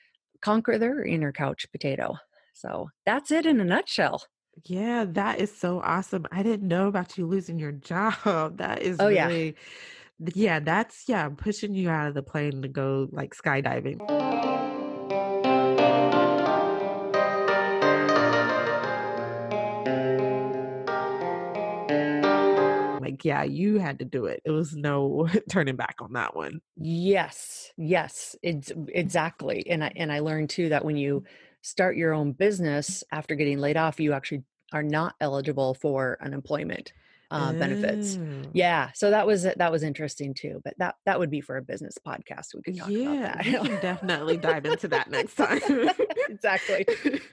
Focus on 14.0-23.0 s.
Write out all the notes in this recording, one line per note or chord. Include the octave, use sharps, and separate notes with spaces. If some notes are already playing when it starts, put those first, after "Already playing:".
Already playing: G#3
D3 D4
C4
A#3
D3 C4
G3
G3
C3 C4
C3 A#3 D4
F3 D4 F4
F4
G#3 D#4 G4
G3
G3 C5 D#5
G3 A#4 D5
D3 C5 D#5
D#5
A#2 A#4 D5
A#4 D5
A#2 C5 D#5
A#4 D5
G3 G#4 C5
A#2
G#3
C3
G#3
C3
G#3 G4 A#4
F3
G#3
D3
G3 G4 A#4
D3 G#4 C5